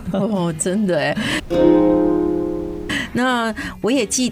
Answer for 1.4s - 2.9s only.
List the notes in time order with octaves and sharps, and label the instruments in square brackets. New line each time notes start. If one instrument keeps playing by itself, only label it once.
[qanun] F3 G#3 C4 D#4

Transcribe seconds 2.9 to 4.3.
那我也记。